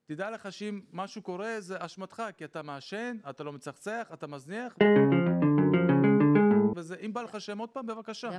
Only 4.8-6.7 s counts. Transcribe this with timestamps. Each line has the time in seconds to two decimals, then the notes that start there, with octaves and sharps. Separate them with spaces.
4.81 G#3
4.96 C#3
5.12 F3
5.26 F2
5.42 D3
5.58 F#2
5.74 F3
5.89 C#3
6.04 G#3
6.20 D3
6.35 G#3
6.51 A2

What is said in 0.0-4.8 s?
תדע לך שאם משהו קורה, זה אשמתך, כי אתה מעשן, אתה לא מצחצח, אתה מזניח,